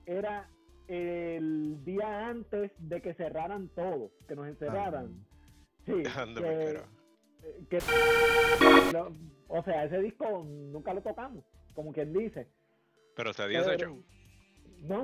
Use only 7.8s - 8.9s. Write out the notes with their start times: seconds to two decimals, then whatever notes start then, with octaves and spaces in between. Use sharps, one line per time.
7.88 A#4 G5
8.61 C#4 E4 F#4 A#4 D#5 C#6